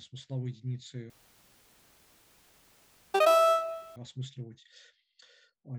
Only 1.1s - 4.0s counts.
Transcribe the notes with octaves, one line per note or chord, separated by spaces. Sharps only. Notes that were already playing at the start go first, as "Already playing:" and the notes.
G4
D#5
E5